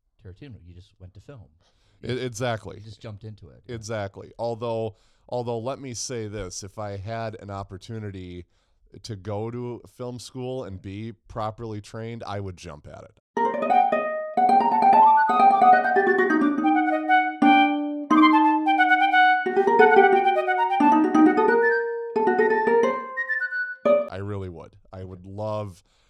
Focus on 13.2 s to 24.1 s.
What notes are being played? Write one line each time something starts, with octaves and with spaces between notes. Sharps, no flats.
A#4
C5
D5
D#5
F#5 G5
D#5
F#5
G5
A#5
F#5 A5
F#5 G5
D#5 A5
C6
D6
F#6
F#5 D#6
G5
G5 D6
F#5 D#6
D#5 F#6
F#5 G6
G4 A6
F#4 A6
F#4 A#6
D#4 G6
D4 D6
D#4
G5
F#5
F#5
D#5
F#5
D4 G5
D#4 C6
D6
C6
A5
A5
G5
F#5
F#5
G5
F#5
F#4
G4
A#4
A4 F#5
F#5
G4 G5
F#5
F#4 G5
G5
D#5
F#5
A#5
G5
D4 A5
D#4
F#4
D#4 G5
F#4 F#5
A4 D#6
A#4 F#6
A6
G6
A4
F#4
A4 A#6
A4 A6
A#4
C5
A#6
A6
F#6
F#6
D5 D#6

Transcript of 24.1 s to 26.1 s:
I really would. I would love